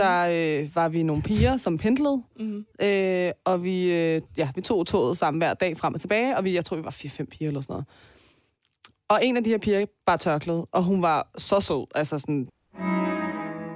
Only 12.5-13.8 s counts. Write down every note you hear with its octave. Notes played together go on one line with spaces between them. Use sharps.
F#3 G#3 C#4 D#4 E4
E3 G#3